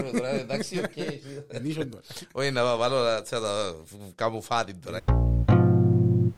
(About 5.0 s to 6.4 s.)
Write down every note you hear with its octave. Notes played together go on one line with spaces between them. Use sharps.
A#1
G#2 B2 F3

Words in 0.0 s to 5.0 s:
τώρα, εντάξει, οκ. Νίσον τώρα. Όχι, να βάλω, να τα κάνω φάτι τώρα.